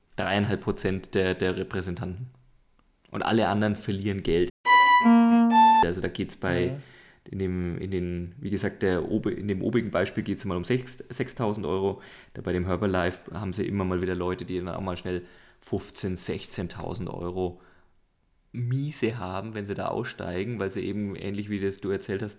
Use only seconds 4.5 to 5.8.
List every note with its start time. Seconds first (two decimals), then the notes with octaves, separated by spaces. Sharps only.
4.66 B5
5.02 A#3
5.50 A5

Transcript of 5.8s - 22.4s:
Also da geht es bei, ja. in, dem, in den, wie gesagt, der, in dem obigen Beispiel geht es mal um 6.000 Euro. Da bei dem Herbalife haben sie immer mal wieder Leute, die dann auch mal schnell 15.000, 16.000 Euro miese haben, wenn sie da aussteigen, weil sie eben ähnlich wie das du erzählt hast